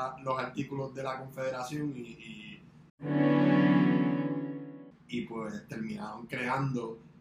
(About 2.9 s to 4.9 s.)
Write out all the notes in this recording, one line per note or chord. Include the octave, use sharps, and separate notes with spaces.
D3 E3 F#3 B3 C#4